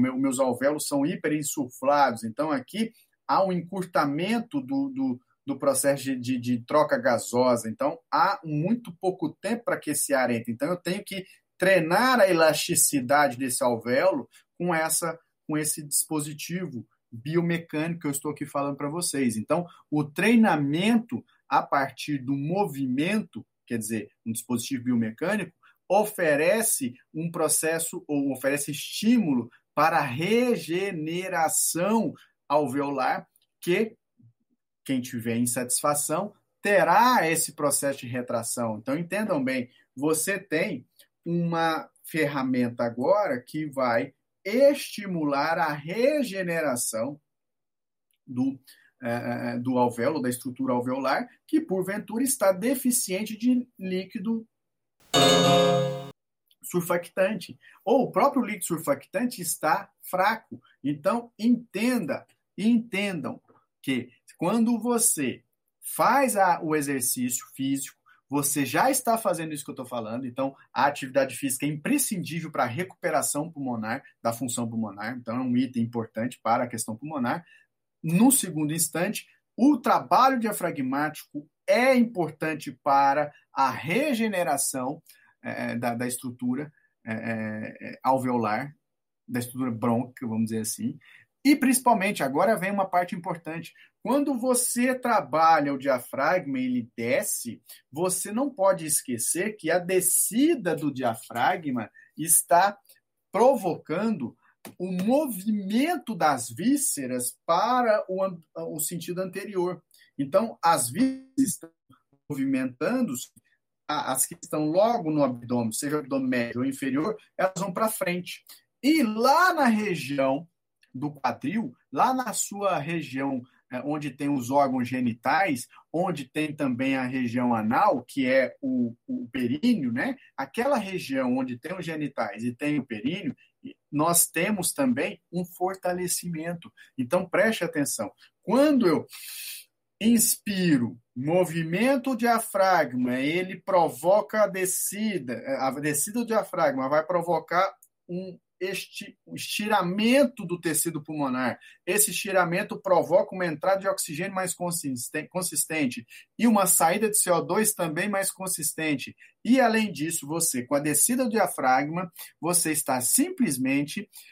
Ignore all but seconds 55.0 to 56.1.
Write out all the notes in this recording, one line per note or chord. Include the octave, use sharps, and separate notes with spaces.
F2 C#3 F3 F#5
F5
F#5
C#3 F3